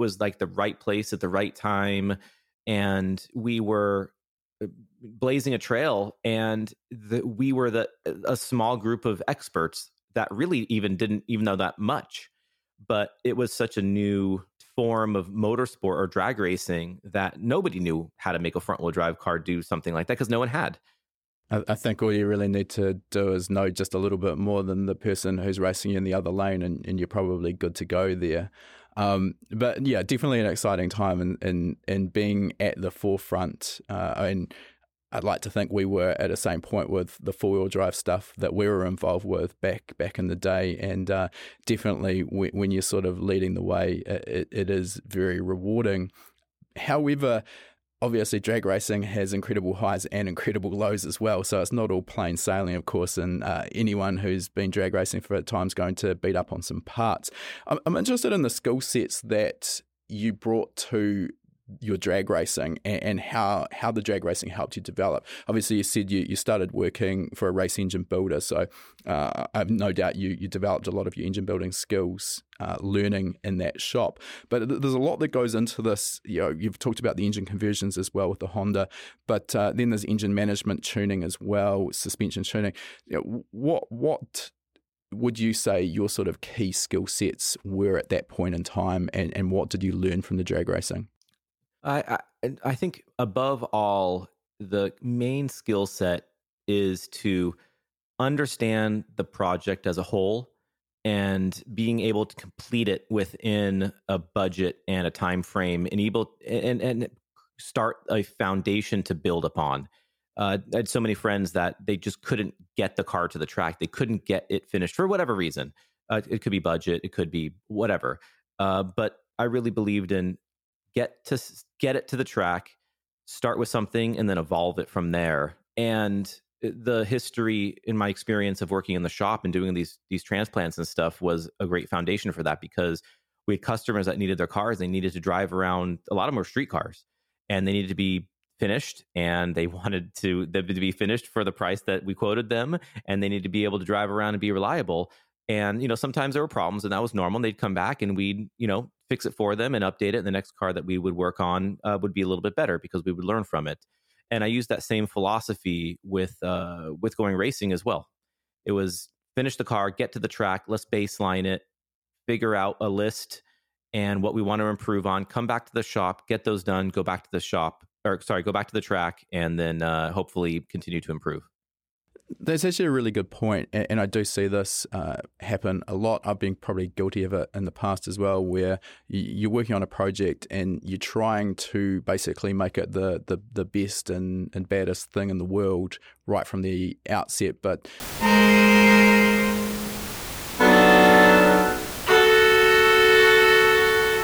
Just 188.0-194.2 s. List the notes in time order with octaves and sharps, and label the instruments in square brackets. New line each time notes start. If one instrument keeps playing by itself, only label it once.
[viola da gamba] G#3 A#4 C5
[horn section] F#3 B3 D4 D#4 F4 A4
[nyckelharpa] F#4 A4